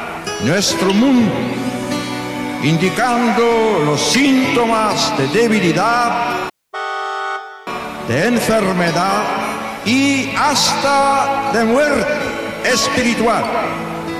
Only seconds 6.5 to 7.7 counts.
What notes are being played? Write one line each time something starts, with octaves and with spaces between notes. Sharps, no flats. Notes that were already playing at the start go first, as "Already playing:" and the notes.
G4 A4 D#5 E5 F#5 C#6